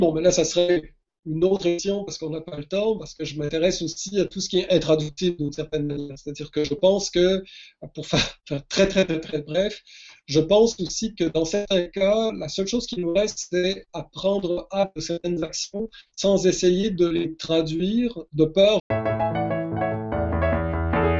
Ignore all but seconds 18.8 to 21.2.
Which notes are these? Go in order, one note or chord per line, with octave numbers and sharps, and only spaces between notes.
A2 C#5 E5
C#5 E5
A2
E5 G#5
E3 D5 F#5
E3 C#5 E5
A2 F#5
C#5 E5
A2
E2 D5 F#5
E2
C#5 E5
E2
E2
E2 A4
G#4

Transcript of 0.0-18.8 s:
bon, mais là, ça serait une autre question parce qu'on n'a pas le temps, parce que je m'intéresse aussi à tout ce qui est intraductible d'une certaine manière. C'est-à-dire que je pense que, pour faire, très, très, très, très bref, je pense aussi que dans certains cas, la seule chose qui nous reste, c'est apprendre à de certaines actions sans essayer de les traduire, de peur